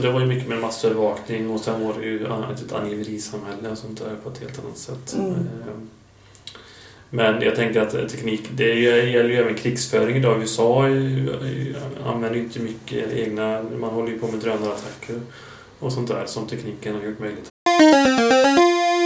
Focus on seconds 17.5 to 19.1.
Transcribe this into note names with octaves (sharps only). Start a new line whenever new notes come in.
F4
D#4
C#4
C4
A#3
C4
C#4
F4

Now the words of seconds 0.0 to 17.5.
Och det var ju mycket mer massövervakning och sen var det ju ett angiverisamhälle och sånt där på ett helt annat sätt. Mm. Eh, Men jag tänker att teknik, det gäller ju även krigsföring idag. USA använder ju inte mycket egna, man håller ju på med drönarattacker och sånt där som tekniken har gjort möjligt.